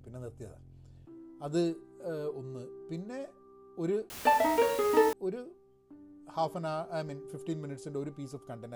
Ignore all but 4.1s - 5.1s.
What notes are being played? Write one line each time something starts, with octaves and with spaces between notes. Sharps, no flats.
D5 A5
D#4 E5
A#4 C#5
G#4
D#4 A4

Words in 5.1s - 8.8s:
ഒരു half an I mean fifteen മിനിറ്റ്സിന്റെ ഒരു പീസ് ഓഫ് കണ്ടന്റ്